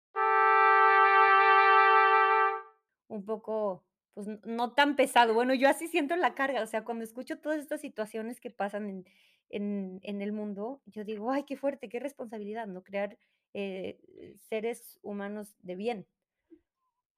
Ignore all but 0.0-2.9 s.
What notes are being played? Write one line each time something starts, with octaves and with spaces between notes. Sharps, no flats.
G4 A4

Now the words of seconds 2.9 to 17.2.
un poco, pues, no tan pesado? Bueno, yo así siento la carga, o sea, cuando escucho todas estas situaciones que pasan en en en el mundo, yo digo: "Ay, qué fuerte, qué responsabilidad", ¿no? Crear, eh, seres humanos de bien.